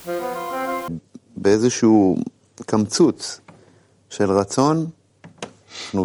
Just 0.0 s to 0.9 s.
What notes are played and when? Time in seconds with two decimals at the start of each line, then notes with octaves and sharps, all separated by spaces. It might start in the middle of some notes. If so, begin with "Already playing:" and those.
0.07 F3
0.20 B3
0.34 F4
0.51 C4
0.67 F4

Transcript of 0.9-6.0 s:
באיזשהו קמצוץ של רצון, אנחנו